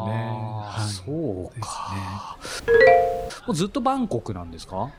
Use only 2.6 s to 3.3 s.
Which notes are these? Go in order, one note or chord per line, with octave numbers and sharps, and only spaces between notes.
A#4
A4
C5
F5